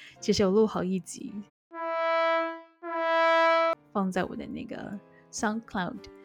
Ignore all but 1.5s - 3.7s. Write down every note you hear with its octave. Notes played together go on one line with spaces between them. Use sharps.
E4
E4